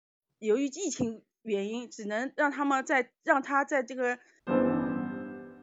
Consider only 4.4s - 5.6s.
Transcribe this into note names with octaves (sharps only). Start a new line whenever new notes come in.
A1 G2 E3 G3 B3 C5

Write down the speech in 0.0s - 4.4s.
由于疫情原因，只能让他们在让他在这个